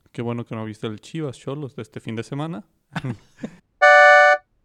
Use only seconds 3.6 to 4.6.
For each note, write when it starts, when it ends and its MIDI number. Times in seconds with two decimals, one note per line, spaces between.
3.82 4.33 74
3.82 4.33 78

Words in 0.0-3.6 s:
Qué bueno que no viste el Chivas Cholos de este fin de semana.